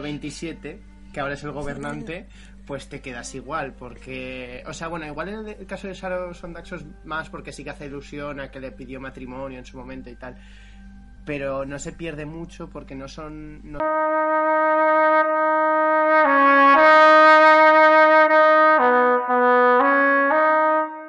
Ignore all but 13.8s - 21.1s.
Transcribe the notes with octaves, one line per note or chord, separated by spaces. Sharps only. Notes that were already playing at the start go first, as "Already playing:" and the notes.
Already playing: D#4
D#4
C#4
D#4
D#4
B3
B3
C#4
D#4